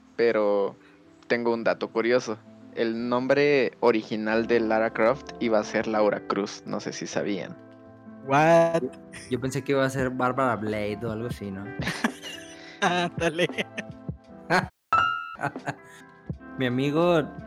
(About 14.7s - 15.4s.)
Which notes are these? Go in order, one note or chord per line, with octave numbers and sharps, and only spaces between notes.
E6
F6